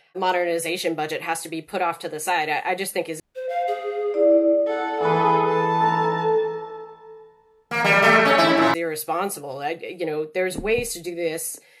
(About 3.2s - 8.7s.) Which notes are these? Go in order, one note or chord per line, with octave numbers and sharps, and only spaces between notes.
C5
F5
G#4
E4 D5
A4 F#5
E3 G#4 A4 B4
A5
A4 A#5
A#3
G3
A3
C#4
E4
A#2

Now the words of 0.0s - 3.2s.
modernization budget has to be put off to the side, I, I just think is